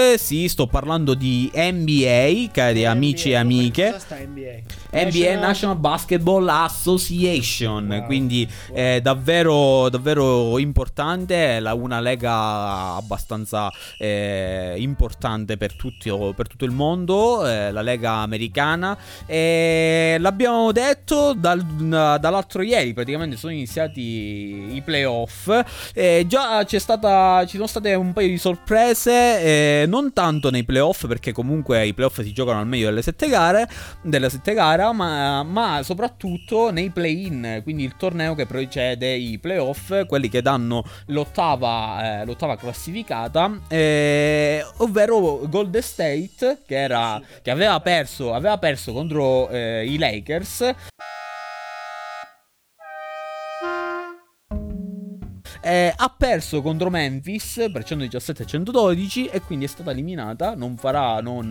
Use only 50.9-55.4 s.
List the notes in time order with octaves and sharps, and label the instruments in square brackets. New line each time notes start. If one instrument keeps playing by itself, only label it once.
[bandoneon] D#5 F5 F#5 G#5 D#6 E6
[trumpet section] D#5 G5
[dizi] F4
[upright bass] D#2 D3 [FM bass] G#3
[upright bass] F#3
F#2